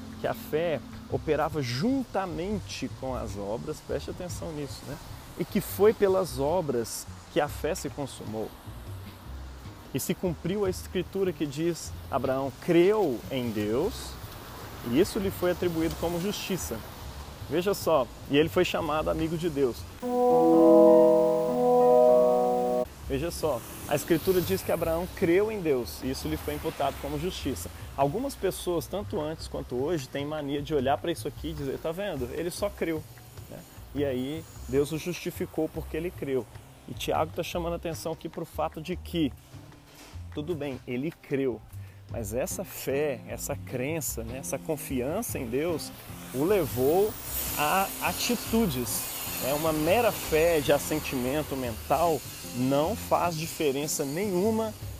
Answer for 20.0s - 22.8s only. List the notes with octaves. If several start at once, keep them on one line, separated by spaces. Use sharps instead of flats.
B3
E3
G#3
A#5
B3
D#5
F#3
D#5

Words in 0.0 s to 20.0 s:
que a fé operava juntamente com as obras, preste atenção nisso, né? E que foi pelas obras que a fé se consumou. E se cumpriu a escritura que diz: Abraão creu em Deus e isso lhe foi atribuído como justiça. Veja só, e ele foi chamado amigo de Deus.